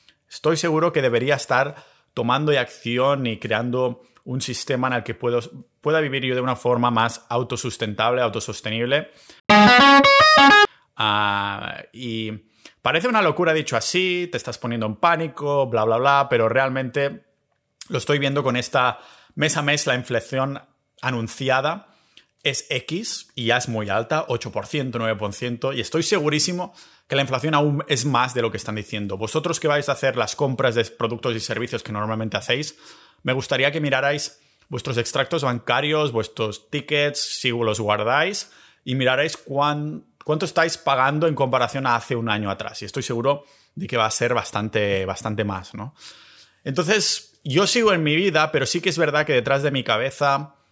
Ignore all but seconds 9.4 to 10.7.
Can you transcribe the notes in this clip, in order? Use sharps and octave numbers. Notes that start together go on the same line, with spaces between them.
G#3
B3
C#4
C#5
D#5
C#4
G#4